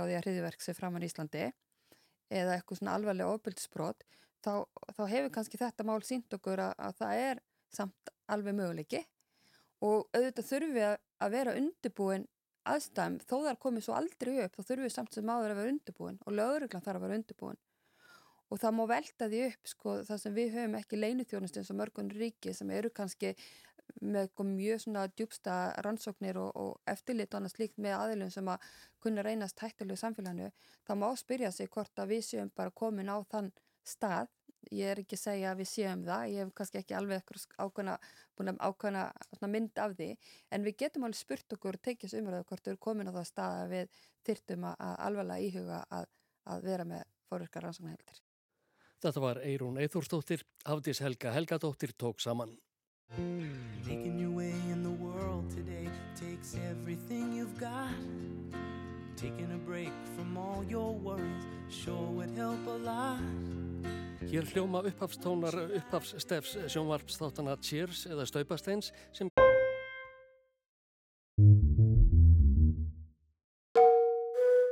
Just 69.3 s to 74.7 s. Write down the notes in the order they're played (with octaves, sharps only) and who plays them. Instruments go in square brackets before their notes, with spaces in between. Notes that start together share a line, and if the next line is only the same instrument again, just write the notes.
[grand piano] C5
[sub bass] G#2
D2
A2
E1
E2
C#2
D#2
[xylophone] A#4 F#5
[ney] B4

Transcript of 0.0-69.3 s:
á því að hriðiverk sé framann í Íslandi eða eitthvað svona alvarlega ofbildisbrot þá, þá hefur kannski þetta mál sínt okkur að, að það er samt alveg möguleiki og auðvitað þurfum við að vera undirbúin aðstæðum, þó þar komið svo aldrei upp, þá þurfum við samt sem áður að vera undirbúin og löguruglan þarf að vera undirbúin. Og það má velta því upp sko það sem við höfum ekki leinithjónust eins og mörgun ríki sem eru kannski með mjög svona djúbsta rannsóknir og, og eftirlit og annað slíkt með aðilum sem að kunna reynast hættilegu samfélaginu, það má spyrja sig hvort að við séum bara komin á þann stað ég er ekki að segja að við séum það, ég hef kannski ekki alveg ákveðna, búin að ákveðna mynd af því, en við getum alveg spurt okkur þessu umræðu hvort við erum komin á það stað að við þyrtum að alveg íhuga að, að vera með fórurkar rannsóknarheldir. Þetta var Eirún Eithúrsdóttir, Hafdís Helga Helgadóttir tók saman. Making your way in the world today takes everything you've got Taking a break from all your worries sure would help a lot Hér hljóma upphafstónar upphafsstefs sjónvarpsþáttana Cheers eða Staupasteins sem